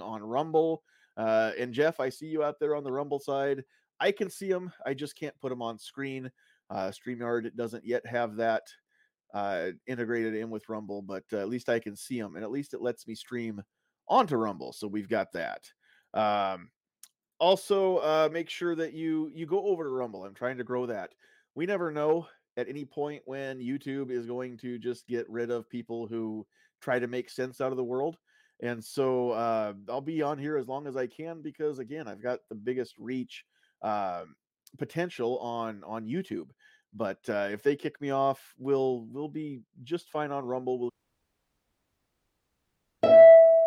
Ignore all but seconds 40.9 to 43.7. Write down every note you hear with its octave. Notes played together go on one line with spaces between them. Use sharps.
E5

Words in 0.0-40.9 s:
on Rumble, uh, and Jeff, I see you out there on the Rumble side. I can see them. I just can't put them on screen. Uh, StreamYard doesn't yet have that uh, integrated in with Rumble, but uh, at least I can see them, and at least it lets me stream onto Rumble. So we've got that. Um, also, uh, make sure that you you go over to Rumble. I'm trying to grow that. We never know at any point when YouTube is going to just get rid of people who try to make sense out of the world. And so uh, I'll be on here as long as I can because again, I've got the biggest reach um, potential on on YouTube. But uh, if they kick me off, we'll we'll be just fine on Rumble. We'll